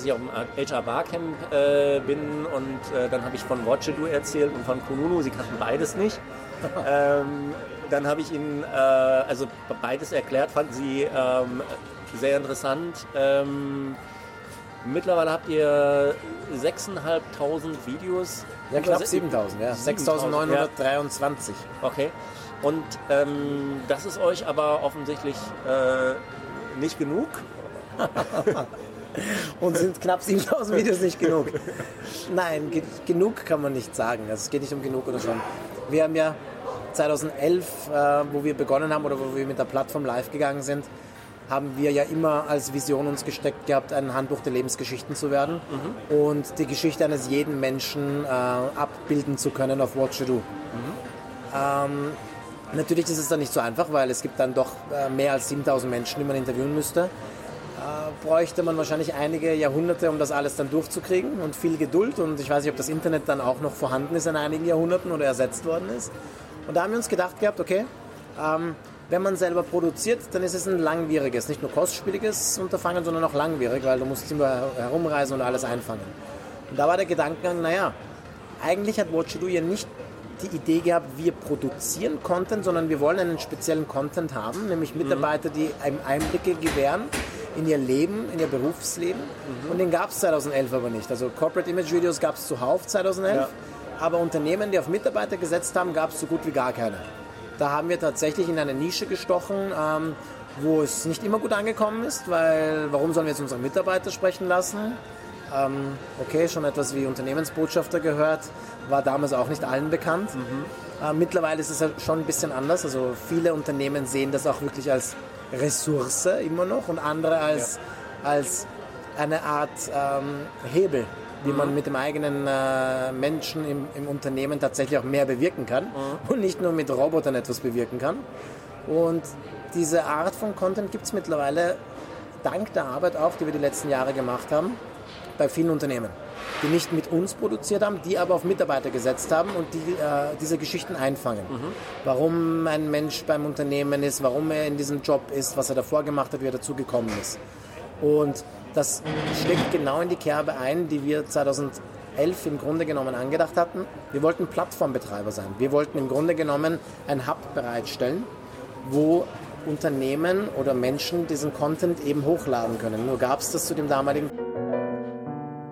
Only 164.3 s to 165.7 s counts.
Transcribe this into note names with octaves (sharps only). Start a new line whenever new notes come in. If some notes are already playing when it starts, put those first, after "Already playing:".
Already playing: E2 A#3
F#4 A#4
B2 A#4 C#5
E5
B4 D5
A#3
D3